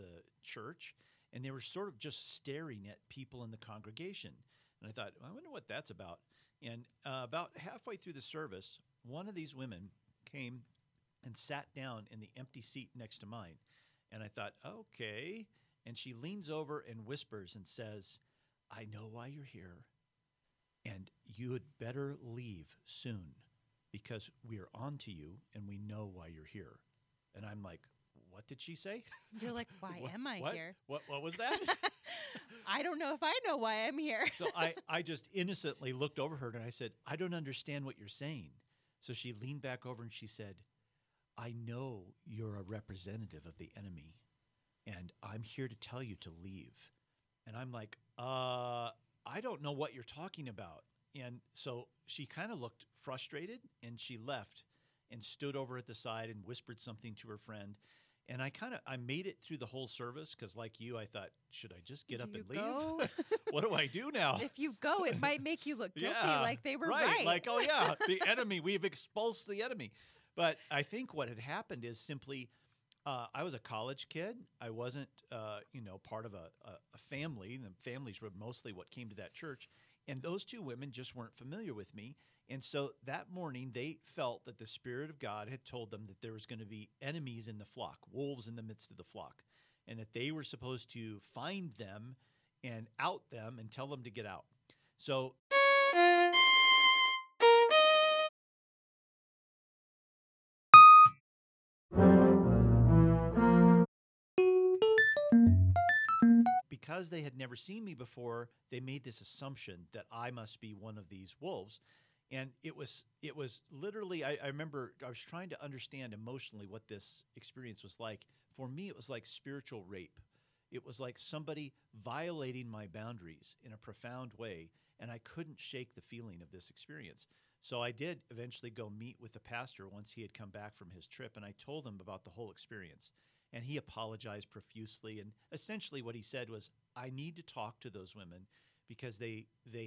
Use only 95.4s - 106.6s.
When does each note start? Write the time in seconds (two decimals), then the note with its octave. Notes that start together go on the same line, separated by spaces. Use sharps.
95.52 C#5
95.95 F4
96.33 C6
97.41 A#4
97.71 D#5
100.74 D#6
101.93 F2 F#3 G3 C4
102.41 B1 A#2
102.87 E3
103.34 F3 A#3
104.38 F#4
104.82 A4
104.98 A6
105.17 D5
105.32 A#3
105.47 F#2
105.76 F5
105.89 A6
106.09 E6
106.22 A#3
106.46 F#5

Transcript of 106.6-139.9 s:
because they had never seen me before, they made this assumption that I must be one of these wolves. And it was it was literally I, I remember I was trying to understand emotionally what this experience was like. For me, it was like spiritual rape. It was like somebody violating my boundaries in a profound way, and I couldn't shake the feeling of this experience. So I did eventually go meet with the pastor once he had come back from his trip, and I told him about the whole experience. And he apologized profusely, and essentially what he said was, "I need to talk to those women because they they